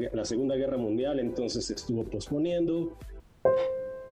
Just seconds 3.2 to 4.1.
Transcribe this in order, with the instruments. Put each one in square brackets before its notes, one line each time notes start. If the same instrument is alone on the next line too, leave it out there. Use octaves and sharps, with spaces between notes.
[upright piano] C5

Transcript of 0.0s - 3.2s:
la Segunda Guerra Mundial, entonces se estuvo posponiendo,